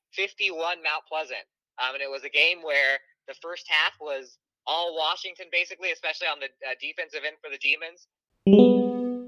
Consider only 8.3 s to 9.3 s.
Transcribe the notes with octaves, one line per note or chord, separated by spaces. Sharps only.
G3
G#3
B3